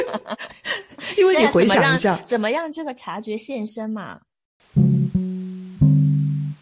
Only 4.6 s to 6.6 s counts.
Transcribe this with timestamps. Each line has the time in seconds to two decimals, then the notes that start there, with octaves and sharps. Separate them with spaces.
4.76 C#3 F3 F#3 G#3
5.15 F#3
5.81 D3 G3 C4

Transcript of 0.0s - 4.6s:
因为你回想一下，怎么让这个察觉现身嘛？